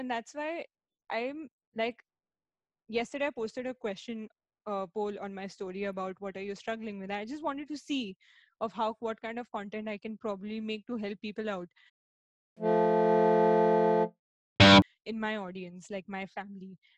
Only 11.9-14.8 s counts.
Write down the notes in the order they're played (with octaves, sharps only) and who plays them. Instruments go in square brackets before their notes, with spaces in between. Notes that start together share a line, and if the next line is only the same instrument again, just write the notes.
[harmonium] F3 A3
[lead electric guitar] G2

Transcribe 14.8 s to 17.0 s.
in my audience like my family.